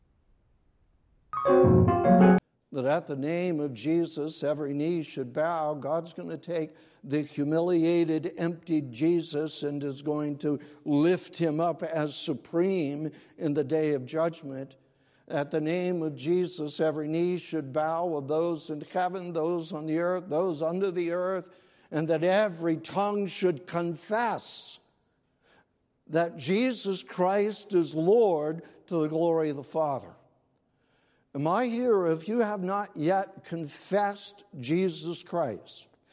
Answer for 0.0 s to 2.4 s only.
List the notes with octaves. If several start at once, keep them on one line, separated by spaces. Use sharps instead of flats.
C#6 D#6
C4 F#4 C5 C#5
F2 G#2 B2 F3 A#3
F4 G4
F#3 G3 A#3 C#5 F5
F#3 C4 G#4 A4 F#5 G#5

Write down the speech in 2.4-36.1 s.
that at the name of Jesus, every knee should bow. God's going to take the humiliated, emptied Jesus and is going to lift him up as supreme in the day of judgment. At the name of Jesus, every knee should bow of those in heaven, those on the earth, those under the earth, and that every tongue should confess that Jesus Christ is Lord to the glory of the Father. Am I here if you have not yet confessed Jesus Christ?